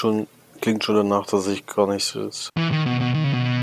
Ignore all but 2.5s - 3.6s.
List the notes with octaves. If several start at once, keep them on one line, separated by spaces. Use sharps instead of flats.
E3
D#3
B2
B2
D#3
C#3
B2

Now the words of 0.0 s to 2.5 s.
schon, klingt schon danach, dass ich gar nicht, dass